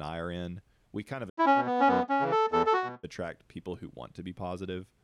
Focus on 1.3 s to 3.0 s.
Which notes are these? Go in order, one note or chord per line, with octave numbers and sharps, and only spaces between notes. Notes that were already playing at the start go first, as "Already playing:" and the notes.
E4
C#4
B2
B3
C#4
F#2 B3
C#4
C#3 E3
A4
E2 A4
A4
F#4
B2